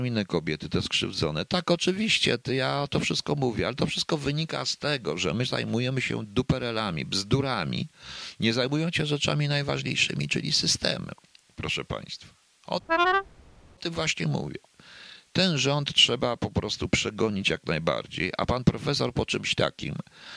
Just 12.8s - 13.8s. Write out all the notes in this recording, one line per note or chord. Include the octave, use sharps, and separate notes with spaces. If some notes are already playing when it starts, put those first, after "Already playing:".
E4
F4
F#4
G4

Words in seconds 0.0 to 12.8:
inne kobiety, te skrzywdzone. Tak, oczywiście, ja to wszystko mówię, ale to wszystko wynika z tego, że my zajmujemy się duperelami, bzdurami, nie zajmując się rzeczami najważniejszymi, czyli systemem, proszę Państwa. O